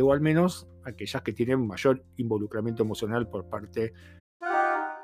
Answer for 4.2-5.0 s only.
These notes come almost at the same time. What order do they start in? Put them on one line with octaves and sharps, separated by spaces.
F4 F#5 G4 D#4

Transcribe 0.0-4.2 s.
o al menos aquellas que tienen mayor involucramiento emocional por parte